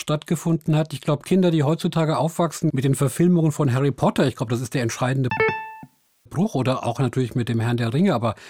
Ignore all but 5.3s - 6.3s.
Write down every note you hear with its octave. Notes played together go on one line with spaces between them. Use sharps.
A5
A4
A5